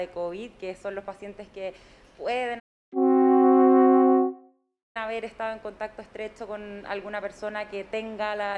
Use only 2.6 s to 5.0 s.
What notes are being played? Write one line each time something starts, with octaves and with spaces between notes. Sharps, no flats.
C4 F#4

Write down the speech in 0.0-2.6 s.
de COVID, que son los pacientes que pueden